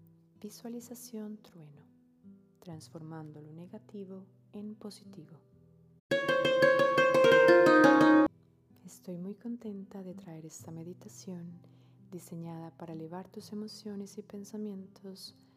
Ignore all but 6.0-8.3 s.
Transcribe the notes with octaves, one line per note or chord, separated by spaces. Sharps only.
C#5
C5
C5
C#5
C#5
C5
C5
A#4
C5
F4
D#4
C#4
D#4